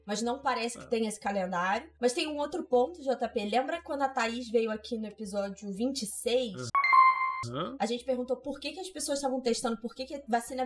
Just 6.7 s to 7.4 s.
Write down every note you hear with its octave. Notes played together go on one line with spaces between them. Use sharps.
C#6
C7
C6